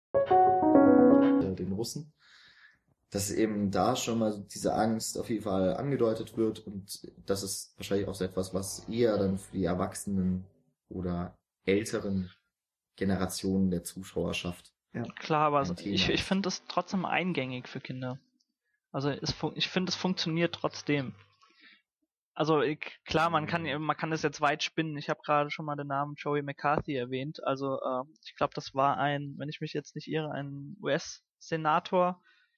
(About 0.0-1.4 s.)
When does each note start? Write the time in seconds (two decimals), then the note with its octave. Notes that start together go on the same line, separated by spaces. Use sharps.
0.14 C#5
0.30 F#4
0.47 F#4
0.62 D#4
0.75 C#4
0.86 B3
0.99 B3
1.11 C#4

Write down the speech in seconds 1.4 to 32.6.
äh, den Russen. Dass eben da schon mal diese Angst auf jeden Fall angedeutet wird und das ist wahrscheinlich auch so etwas, was eher dann für die Erwachsenen oder älteren Generationen der Zuschauerschaft. Klar, aber Thema ich, ich finde das trotzdem eingängig für Kinder. Also es, ich finde, es funktioniert trotzdem. Also ich, klar, man kann man kann das jetzt weit spinnen. Ich habe gerade schon mal den Namen Joey McCarthy erwähnt. Also äh, ich glaube, das war ein, wenn ich mich jetzt nicht irre, ein US-Senator,